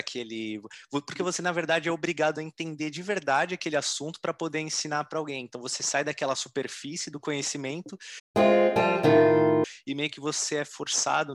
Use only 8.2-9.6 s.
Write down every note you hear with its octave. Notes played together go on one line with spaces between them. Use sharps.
G#3 C4 F4
F3 G3 F4
A2 D#3 F4